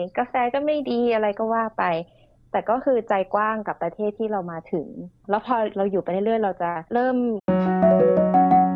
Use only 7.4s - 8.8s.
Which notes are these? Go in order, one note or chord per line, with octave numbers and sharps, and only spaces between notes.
F#3 C#5
F#4
F#3 E5
C#5
F#3 B4
C#5
F#3 D#5
C#4 F#5
F#3 F#5